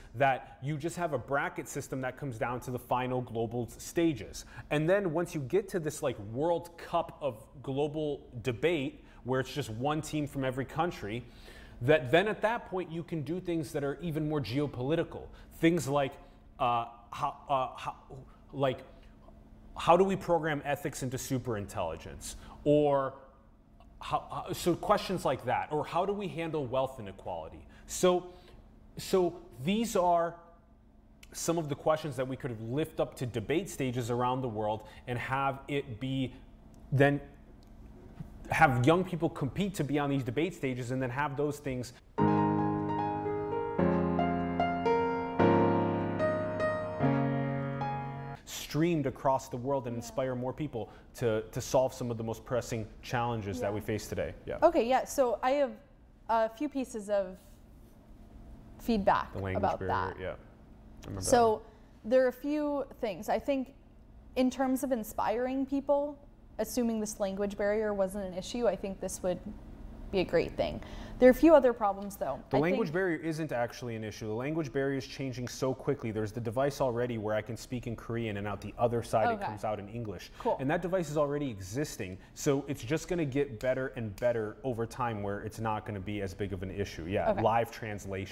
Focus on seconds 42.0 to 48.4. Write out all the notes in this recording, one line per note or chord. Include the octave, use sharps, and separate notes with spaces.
G#2 D#3 G#3 A#5
G#5
A#5
G#5
A#5
G#5
G#4
A#4
F2 F3 G#3 C#5
F5
F5
A#4
G#2 F3 A#3 C#4 A#4
A#4
D#5
D#5
C#3 A#3 C#4
G#5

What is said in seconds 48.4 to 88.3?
streamed across the world and inspire more people to, to solve some of the most pressing challenges that we face today. Yeah. Okay, yeah. So I have a few pieces of feedback about barrier that. yeah remember that. So there are a few things. I think in terms of inspiring people, assuming this language barrier wasn't an issue, I think this would be a great thing. There are a few other problems though. The I language barrier isn't actually an issue. The language barrier is changing so quickly. There's the device already where I can speak in Korean and out the other side it comes out in English. Cool. And that device is already existing. So it's just going to get better and better over time where it's not going to be as big of an issue. Yeah, Okay. live translation.